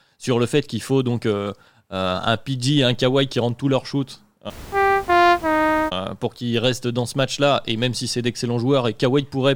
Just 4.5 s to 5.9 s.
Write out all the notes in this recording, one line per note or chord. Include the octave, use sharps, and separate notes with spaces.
G4
F4
D#4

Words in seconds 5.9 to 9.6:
pour qu'ils restent dans ce match-là, et même si c'est d'excellents joueurs, et Kawhi pourrait